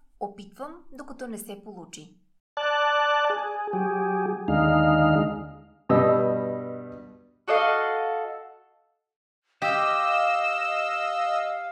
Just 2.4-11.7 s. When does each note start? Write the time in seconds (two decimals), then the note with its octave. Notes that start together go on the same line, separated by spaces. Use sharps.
2.57 D5 A5 F#6
3.30 G#4
3.73 F#3 G4 G#4
4.48 D#2 D3 G#3 D#4 F5
5.89 G2 B2 G3 D#5 E6
7.48 F#4 A4 D#5 F5
9.62 G4 D#5 F5 E6 E7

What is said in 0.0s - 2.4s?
Опитвам, докато не се получи.